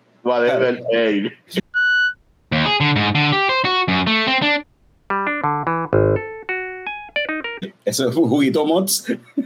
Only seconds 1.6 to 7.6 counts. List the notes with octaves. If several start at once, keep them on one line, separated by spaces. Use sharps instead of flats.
F#6
D#2
G#4
D3
G#2
D3
G4
C5
F#4
F#2
A3
C4
D4
G3
D4
D3
E3
G#1
A4
F#4
G#5
D5
D#4
A#4